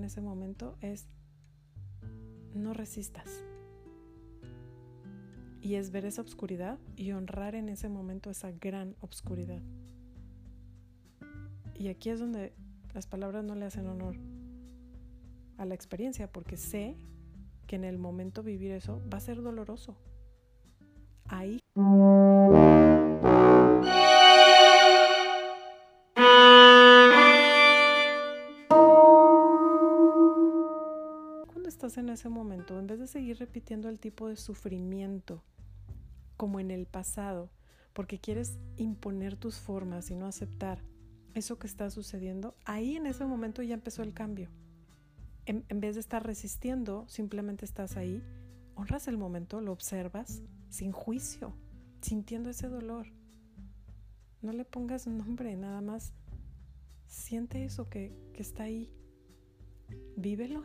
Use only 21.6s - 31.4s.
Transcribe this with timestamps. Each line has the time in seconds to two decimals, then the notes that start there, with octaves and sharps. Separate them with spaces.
21.77 G3
22.50 D#2
23.22 B1
23.87 F#4 D#5 F#5 G5 F#6
26.18 B3 B4
27.14 D4 D6
28.71 D#4 E4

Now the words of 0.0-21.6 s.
ese momento es no resistas. Y es ver esa oscuridad y honrar en ese momento esa gran oscuridad. Y aquí es donde las palabras no le hacen honor a la experiencia porque sé que en el momento vivir eso va a ser doloroso. Ahí